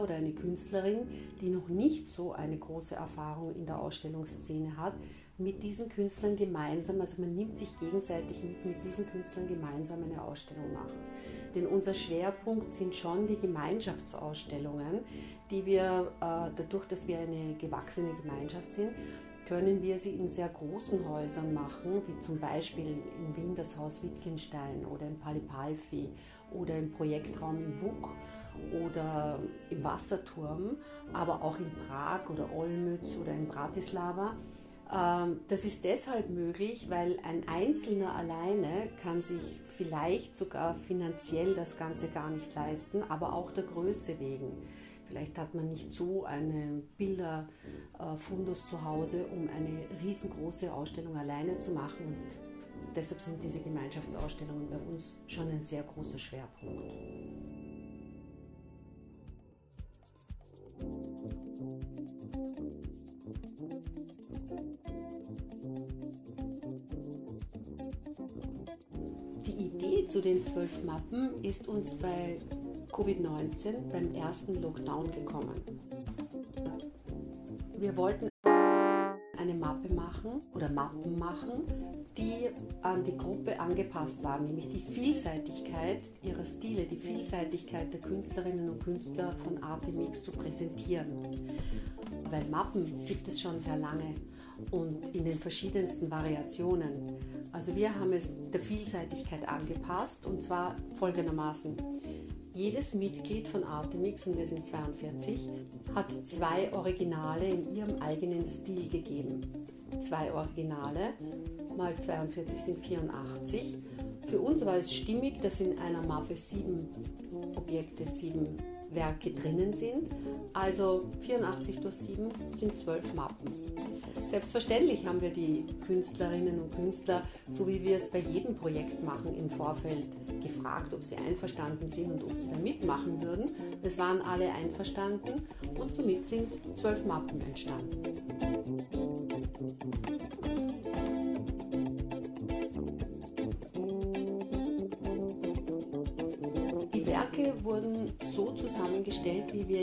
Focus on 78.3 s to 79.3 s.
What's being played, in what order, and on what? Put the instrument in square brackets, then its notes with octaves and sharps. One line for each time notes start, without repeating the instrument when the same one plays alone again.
[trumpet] G3 [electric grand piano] D4 F4 A#6 [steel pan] G#4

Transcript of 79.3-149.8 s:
eine Mappe machen oder Mappen machen, die an die Gruppe angepasst waren, nämlich die Vielseitigkeit ihrer Stile, die Vielseitigkeit der Künstlerinnen und Künstler von Artemix zu präsentieren. Weil Mappen gibt es schon sehr lange und in den verschiedensten Variationen. Also wir haben es der Vielseitigkeit angepasst und zwar folgendermaßen. Jedes Mitglied von Artemix, und wir sind 42, hat zwei Originale in ihrem eigenen Stil gegeben. Zwei Originale mal 42 sind 84. Für uns war es stimmig, dass in einer Mappe sieben Objekte, sieben Werke drinnen sind. Also 84 durch 7 sind 12 Mappen. Selbstverständlich haben wir die Künstlerinnen und Künstler, so wie wir es bei jedem Projekt machen, im Vorfeld gefragt, ob sie einverstanden sind und ob sie da mitmachen würden. Es waren alle einverstanden und somit sind zwölf Mappen entstanden. Werke wurden so zusammengestellt, wie wir